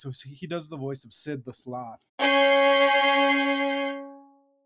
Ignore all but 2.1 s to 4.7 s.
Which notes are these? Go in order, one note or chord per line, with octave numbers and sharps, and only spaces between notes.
C#4 G6 C7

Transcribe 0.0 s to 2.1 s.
So he does the voice of Sid the Sloth.